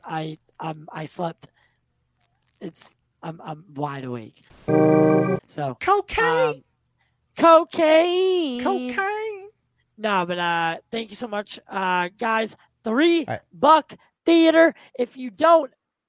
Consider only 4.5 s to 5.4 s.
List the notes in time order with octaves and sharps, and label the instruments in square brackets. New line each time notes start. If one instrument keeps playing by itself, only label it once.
[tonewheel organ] C3 F#3 G4 [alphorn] D#3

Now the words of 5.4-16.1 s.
So. Cocaine, Um, cocaine. cocaine. No, but uh, thank you so much, uh, guys. Three right. buck theater. If you don't,